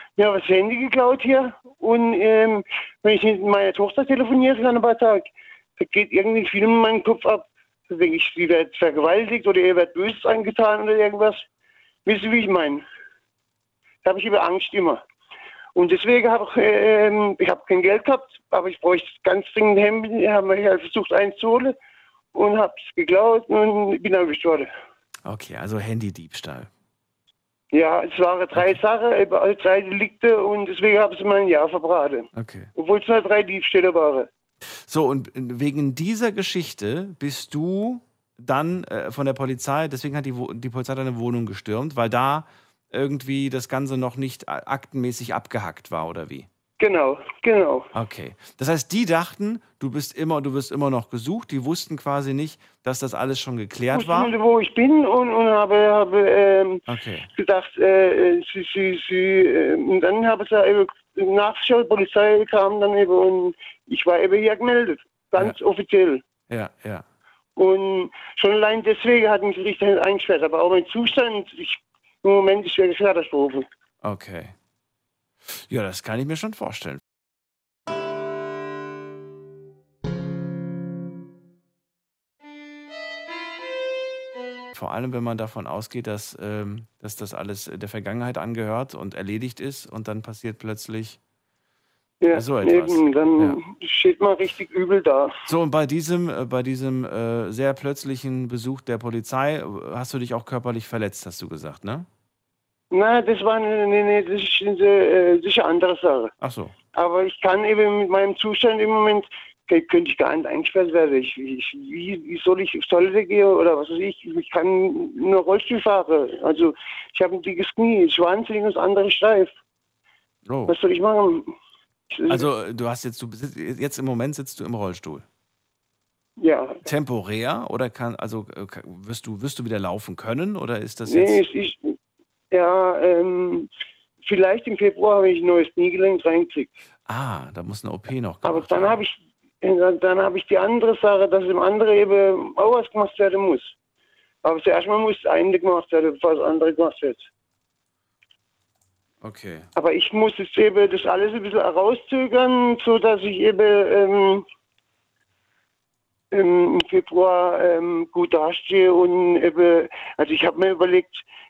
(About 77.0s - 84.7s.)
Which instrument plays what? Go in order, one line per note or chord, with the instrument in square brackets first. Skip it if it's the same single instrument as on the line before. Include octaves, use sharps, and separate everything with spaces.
[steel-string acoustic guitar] D2 G4 [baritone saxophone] D3 [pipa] E4
[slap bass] C#3 F3
[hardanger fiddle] D4
D#5 E5
E4 F4
C5
B3 B4